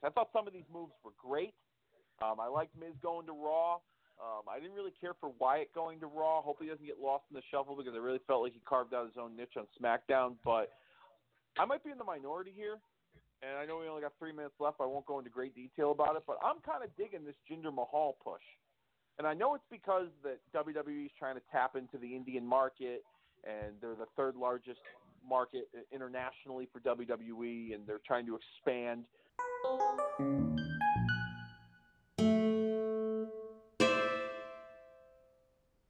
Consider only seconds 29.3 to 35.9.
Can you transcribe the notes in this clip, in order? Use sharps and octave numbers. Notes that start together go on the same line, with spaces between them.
B4
C4
G#4
D5
C#3
D#2
G6
G#5
A#1
F#6
A3
C5 D5 E5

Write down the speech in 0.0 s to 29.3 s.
I thought some of these moves were great. Um, I liked Miz going to Raw. Um, I didn't really care for Wyatt going to Raw. Hope he doesn't get lost in the shuffle because I really felt like he carved out his own niche on SmackDown. But I might be in the minority here and I know we only got three minutes left. I won't go into great detail about it, but I'm kind of digging this Jinder Mahal push. And I know it's because that WWE is trying to tap into the Indian market, and they're the third largest market internationally for WWE, and they're trying to expand